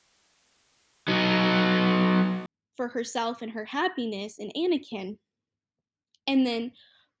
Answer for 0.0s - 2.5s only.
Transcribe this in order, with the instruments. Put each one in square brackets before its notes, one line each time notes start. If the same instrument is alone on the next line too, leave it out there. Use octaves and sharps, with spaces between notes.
[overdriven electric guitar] F#3 D#4